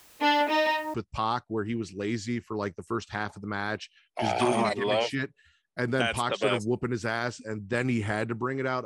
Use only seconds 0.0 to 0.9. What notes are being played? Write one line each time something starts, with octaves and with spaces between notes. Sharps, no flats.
D4
D#4